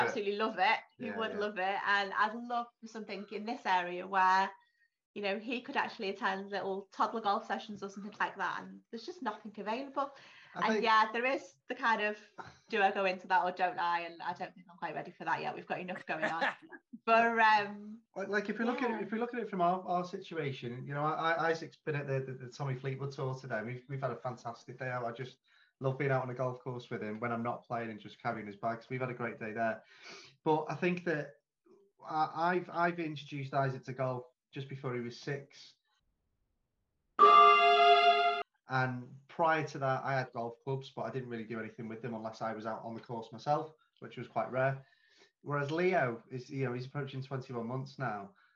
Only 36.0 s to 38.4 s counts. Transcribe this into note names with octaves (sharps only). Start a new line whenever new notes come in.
G#4 F5 D6 D#6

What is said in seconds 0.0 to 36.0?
absolutely love it. He Yeah, would yeah. love it. And I'd love something in this area where, you know, he could actually attend little toddler golf sessions or something like that. And there's just nothing available. I and think- yeah, there is the kind of do I go into that or don't I? And I don't think I'm quite ready for that yet. We've got enough going on. but um Like, if we look at it, if we look at it from our, our situation, you know, I, I- Isaac's been at the, the, the Tommy Fleetwood tour today. We've we've had a fantastic day out. I just love being out on a golf course with him when I'm not playing and just carrying his bags. We've had a great day there. But I think that I've I've introduced Isaac to golf just before he was six.